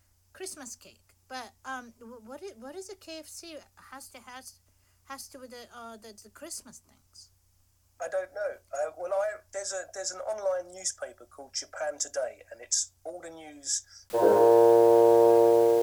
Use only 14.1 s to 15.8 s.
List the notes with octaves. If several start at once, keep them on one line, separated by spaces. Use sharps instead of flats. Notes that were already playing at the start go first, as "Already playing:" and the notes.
A#2
G#2
A#2